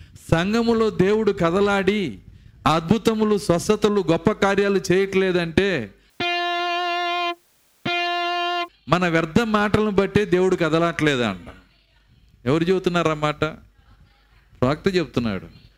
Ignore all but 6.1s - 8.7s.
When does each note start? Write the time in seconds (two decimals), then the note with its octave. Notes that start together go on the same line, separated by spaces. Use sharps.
6.21 F4
7.87 F4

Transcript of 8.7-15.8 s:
మన వ్యర్థ మాటలను బట్టే దేవుడు కదలట్లేదంట. ఎవరు చెబుతున్నారు అన్నమాట మాట ప్రవక్త చెప్తున్నాడు.